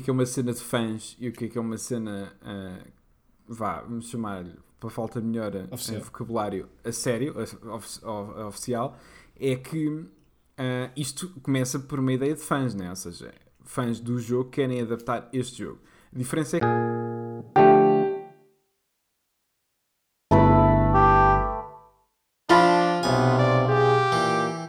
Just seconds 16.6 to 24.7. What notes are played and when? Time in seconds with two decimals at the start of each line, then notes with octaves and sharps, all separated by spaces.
16.61 A#2 G#4
17.56 D3 F3 A3 G4
20.31 G1 A3 E4 B4
20.94 G4
22.50 F3 D4 F4 B5
23.03 B1 C3 B3 G#5
23.39 D5
23.68 G4 G#4
24.12 A#2 E3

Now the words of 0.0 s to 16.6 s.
que é uma cena de fãs e o que é que é uma cena, ah, vá, vamos chamar-lhe, para falta de melhor ah, Oficial. vocabulário, a sério, a- oficial, é que ah, isto começa por uma ideia de fãs, né? Ou seja, fãs do jogo querem adaptar este jogo. A diferença é